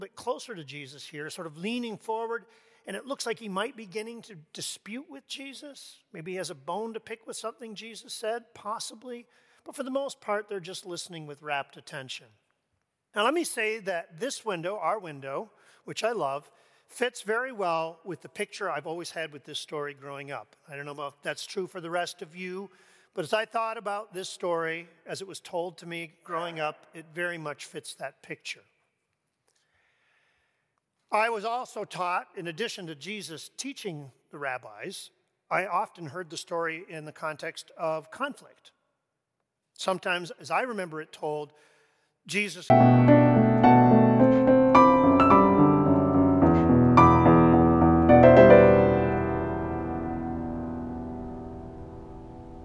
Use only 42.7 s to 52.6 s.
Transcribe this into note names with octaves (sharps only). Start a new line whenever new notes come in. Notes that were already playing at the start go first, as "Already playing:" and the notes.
Already playing: B2 A3 E5 F#5 G5
B2
D4
A3
B2 F#5 A5
A3
C4
C4
C4 B5 D6
F#2
E6
G3 B5 D6
D3
F#2
F#2
E2
B2
E2 B5 D6
E2
E2
E2
B2 D5 F#5
C5 E5
G3 C5 E5
B4 D5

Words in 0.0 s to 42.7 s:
bit closer to Jesus here, sort of leaning forward and it looks like he might be beginning to dispute with Jesus. Maybe he has a bone to pick with something Jesus said, possibly. But for the most part, they're just listening with rapt attention. Now, let me say that this window, our window, which I love, fits very well with the picture I've always had with this story growing up. I don't know if that's true for the rest of you, but as I thought about this story as it was told to me growing up, it very much fits that picture. I was also taught, in addition to Jesus teaching the rabbis, I often heard the story in the context of conflict. Sometimes, as I remember it told, Jesus